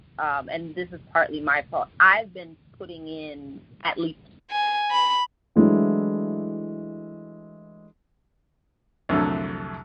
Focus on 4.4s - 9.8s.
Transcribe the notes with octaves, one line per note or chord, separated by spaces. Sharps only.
G#5
B5
E3 F#3 G#3 A3 D4 E4
C2 F2 D3 F#3 A3